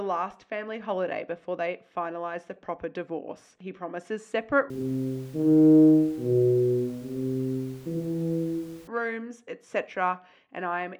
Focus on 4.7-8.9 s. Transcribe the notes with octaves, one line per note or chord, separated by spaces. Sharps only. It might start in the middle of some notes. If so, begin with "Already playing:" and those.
Already playing: C3
D#3
B2
C3
E3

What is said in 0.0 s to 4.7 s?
last family holiday before they finalised the proper divorce. He promises separate